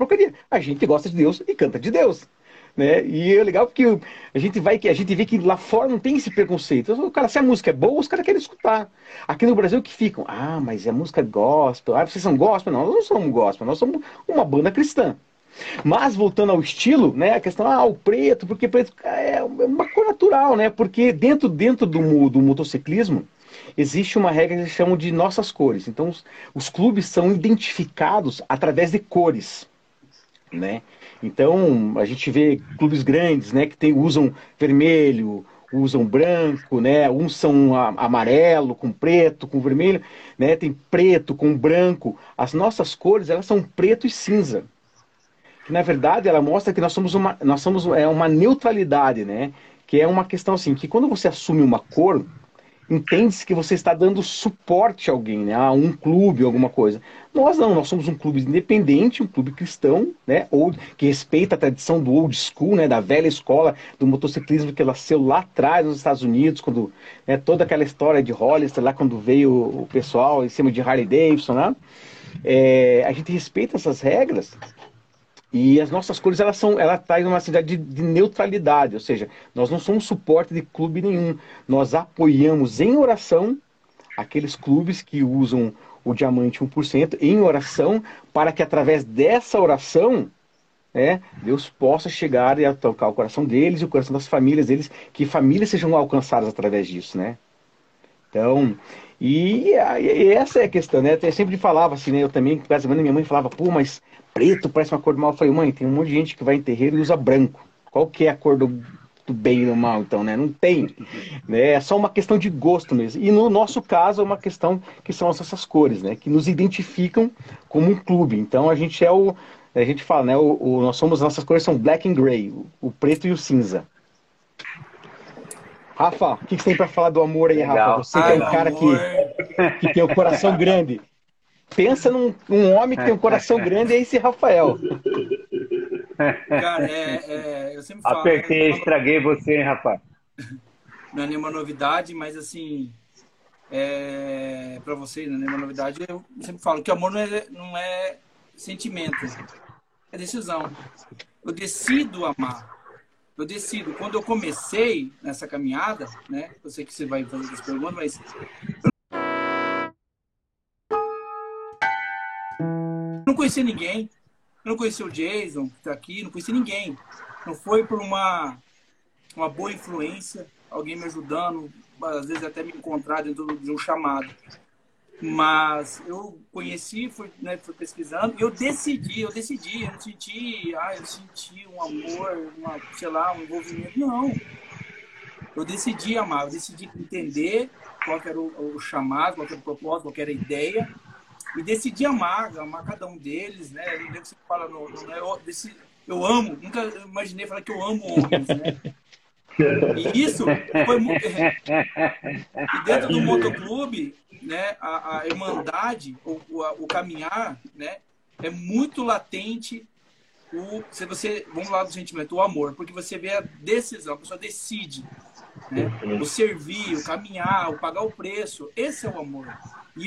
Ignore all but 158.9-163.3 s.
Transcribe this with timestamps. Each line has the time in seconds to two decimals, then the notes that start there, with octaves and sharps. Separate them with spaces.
159.13 F#2 B2 E4
160.91 A4 G#5 D#6
161.82 G5 A5 F#6 G6 B6 C#7
162.59 E3